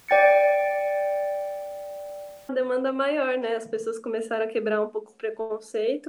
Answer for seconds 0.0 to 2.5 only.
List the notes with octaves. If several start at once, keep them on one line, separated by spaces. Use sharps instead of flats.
D5 G5 A6 C#7